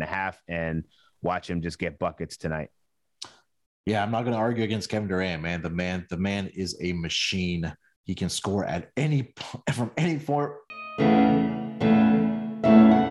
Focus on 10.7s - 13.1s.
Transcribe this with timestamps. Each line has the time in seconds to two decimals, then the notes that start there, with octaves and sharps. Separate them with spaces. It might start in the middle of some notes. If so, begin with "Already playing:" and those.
Already playing: D#5
10.98 E2 C#3 E3 A3
11.80 E2 C#3 E3 A3
12.64 E2 C#3 E3 A3 E5
12.91 F#5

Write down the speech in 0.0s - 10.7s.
a half and watch him just get buckets tonight. Yeah, I'm not going to argue against Kevin Durant, man. The man, the man is a machine. He can score at any from any for